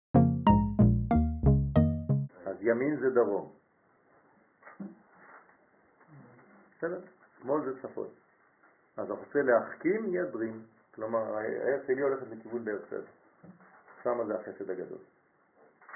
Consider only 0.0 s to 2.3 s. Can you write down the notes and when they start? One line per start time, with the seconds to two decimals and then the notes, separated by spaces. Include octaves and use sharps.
0.14 F2 C#3 F3 A#3
0.47 A#1 G#2 G#3 A#5
0.79 A#1 A#2 G#3
1.11 D#2 D#3 A#3 F5
1.43 C#2 C#3 G#3
1.76 F2 D#3 A#3 D#5
2.09 C#3 G#3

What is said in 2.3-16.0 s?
אז ימין זה דרום. בסדר? שמאל זה צפון. אז רוצה להחכים ידרים. כלומר, היד שלי הולכת לכיוון באר שבע. שם זה החסד הגדול.